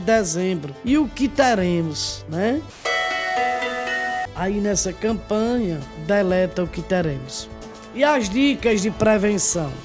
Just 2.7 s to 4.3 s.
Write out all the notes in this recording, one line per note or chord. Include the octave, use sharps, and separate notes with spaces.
F#4 E5
F#4
B3
B3
F#4